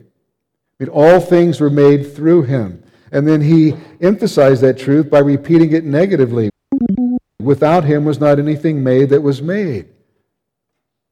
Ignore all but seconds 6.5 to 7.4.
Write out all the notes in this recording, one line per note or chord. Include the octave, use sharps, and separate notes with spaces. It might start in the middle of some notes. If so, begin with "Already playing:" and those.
C#4
A#3
G3
B3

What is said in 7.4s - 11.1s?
Without him was not anything made that was made.